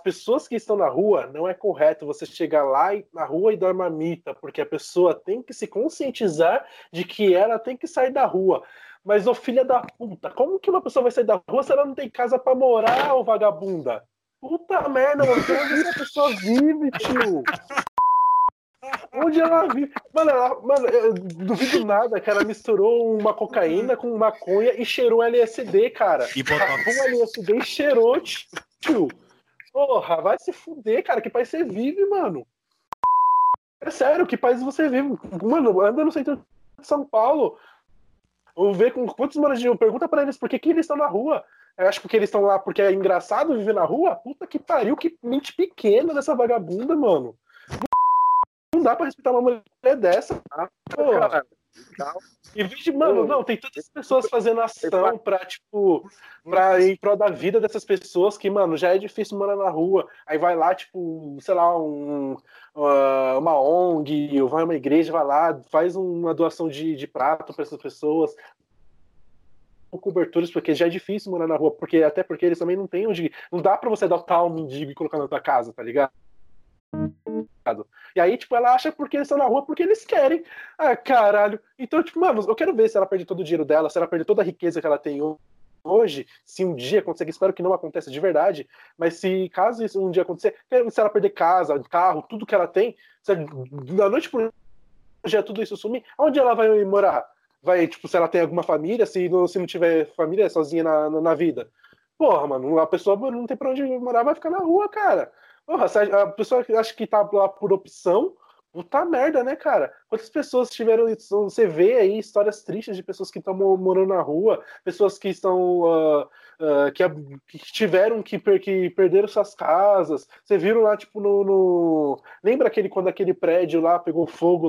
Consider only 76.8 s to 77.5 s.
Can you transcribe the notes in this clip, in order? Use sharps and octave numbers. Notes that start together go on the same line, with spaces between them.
F#2 D#3 A3 D#4
A3 D#4 A4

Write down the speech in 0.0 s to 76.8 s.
pessoas que estão na rua, não é correto você chegar lá e- na rua e dar marmita, porque a pessoa tem que se conscientizar de que ela tem que sair da rua. Mas, ô filha da puta, como que uma pessoa vai sair da rua se ela não tem casa pra morar, ô vagabunda? Puta merda, mano, onde essa pessoa vive, tio? Onde ela vive? Mano, ela, mano, eu duvido nada que ela misturou uma cocaína com maconha e cheirou LSD, cara. E botox. LSD e cheirou, tio. Porra, vai se fuder, cara. Que país você vive, mano? É sério, que país você vive? Mano, anda no centro de São Paulo. Ou vê com quantos moradores. Pergunta pra eles por que, que eles estão na rua. Eu acho que eles estão lá porque é engraçado viver na rua. Puta que pariu, que mente pequena dessa vagabunda, mano. Não dá pra respeitar uma mulher dessa. Porra. Cara, calma. E de, mano, não, tem tantas pessoas fazendo ação pra, tipo, pra ir em prol da vida dessas pessoas que, mano, já é difícil morar na rua. Aí vai lá, tipo, sei lá, um, ah, uma ONG, ou vai uma igreja, vai lá, faz uma doação de, de prato pra essas pessoas. Coberturas, porque já é difícil morar na rua, porque até porque eles também não têm onde. Não dá pra você adotar um mendigo e colocar na tua casa, tá ligado?